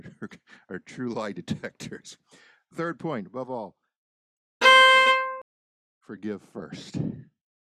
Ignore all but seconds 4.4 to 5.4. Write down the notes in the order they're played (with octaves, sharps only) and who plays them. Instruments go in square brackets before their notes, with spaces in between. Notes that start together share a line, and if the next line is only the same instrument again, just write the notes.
[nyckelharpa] C5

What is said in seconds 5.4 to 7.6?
forgive first.